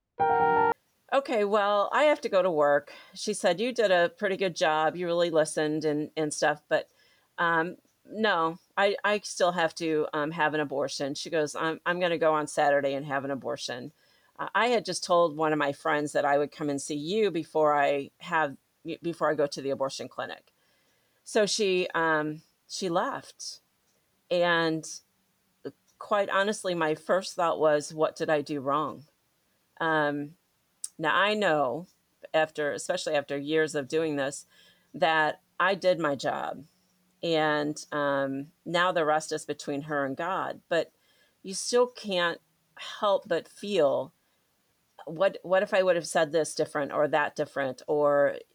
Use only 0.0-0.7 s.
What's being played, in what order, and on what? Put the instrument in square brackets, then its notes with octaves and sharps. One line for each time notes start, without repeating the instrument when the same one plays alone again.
[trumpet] A#4 [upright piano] G5
[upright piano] F#5
G5
A5